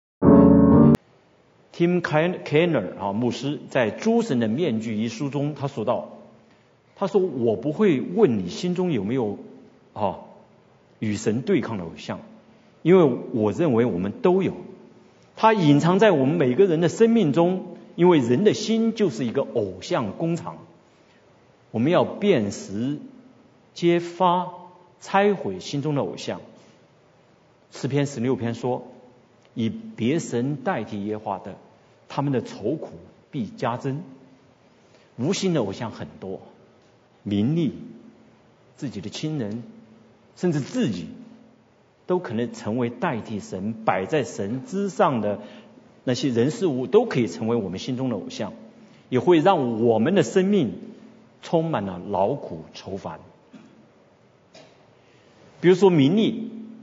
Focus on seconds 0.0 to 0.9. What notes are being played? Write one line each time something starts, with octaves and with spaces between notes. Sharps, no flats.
E2 C#3 F#3 A3 D4
D3 G3 A#3